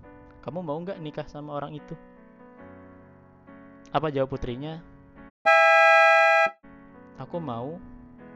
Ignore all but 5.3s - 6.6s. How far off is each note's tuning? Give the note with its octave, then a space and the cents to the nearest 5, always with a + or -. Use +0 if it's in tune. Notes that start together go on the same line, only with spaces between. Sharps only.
E5 +0 G#5 -40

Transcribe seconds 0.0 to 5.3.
kamu mau nggak nikah sama orang itu? Apa jawab putrinya?